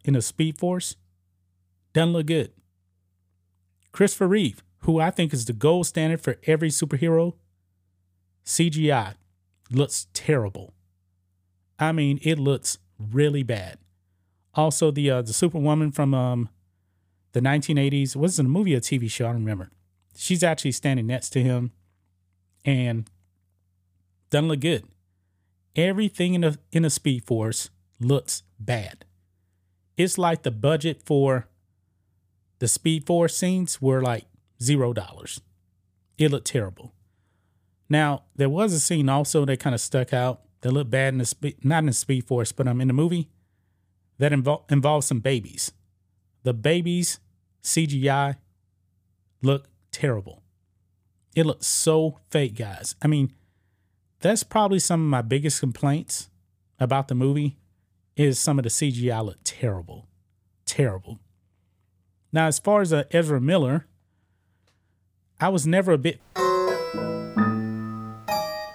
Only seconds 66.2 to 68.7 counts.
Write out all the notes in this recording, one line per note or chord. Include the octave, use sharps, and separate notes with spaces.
F#3 C5
E4 B4
A1 B4
A2 D#6 A6
D#5 G#5 D6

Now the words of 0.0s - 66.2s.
in a Speed Force. Doesn't look good. Christopher Reeve, who I think is the gold standard for every superhero, CGI looks terrible. I mean, it looks really bad. Also, the uh, the Superwoman from um, the 1980s was it a movie or TV show? I don't remember. She's actually standing next to him, and doesn't look good. Everything in the in the Speed Force looks bad. It's like the budget for the Speed Force scenes were like zero dollars. It looked terrible. Now, there was a scene also that kind of stuck out that looked bad in the speed, not in the Speed Force, but um, in the movie that invo- involved some babies. The babies CGI look terrible. It looks so fake, guys. I mean, that's probably some of my biggest complaints about the movie is some of the CGI look terrible. Terrible. Now, as far as uh, Ezra Miller, I was never a big